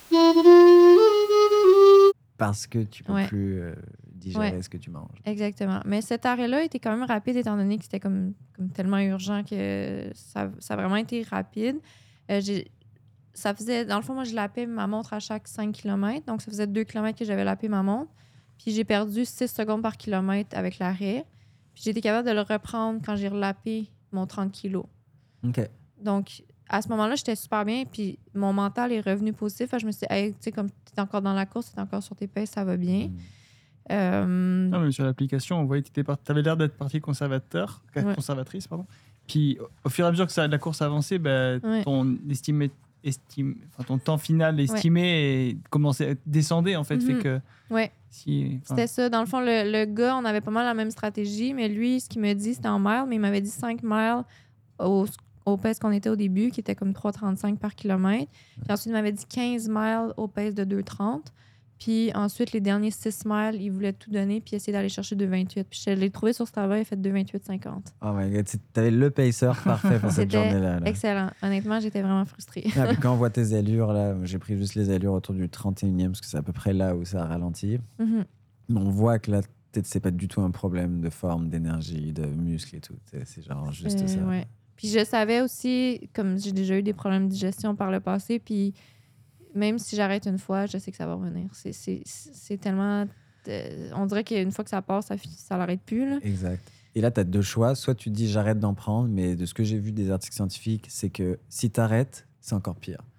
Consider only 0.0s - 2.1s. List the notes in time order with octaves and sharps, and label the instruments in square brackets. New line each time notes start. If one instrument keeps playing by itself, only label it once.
[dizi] E4
E4
F4
A4
G#4
G#4
G#4
F#4
G4